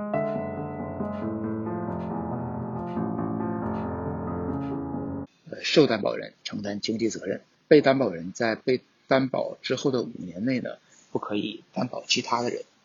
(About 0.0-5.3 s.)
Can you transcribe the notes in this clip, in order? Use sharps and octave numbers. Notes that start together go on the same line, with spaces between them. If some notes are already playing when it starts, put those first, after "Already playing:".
Already playing: G#3
D3 E5
F#1
D3
F#1
G#3
A2
A2
F3
F1
E2
B2
F1
F3
A1
A1
F3
F1
F2
D3
F2
C#3
E2
F#1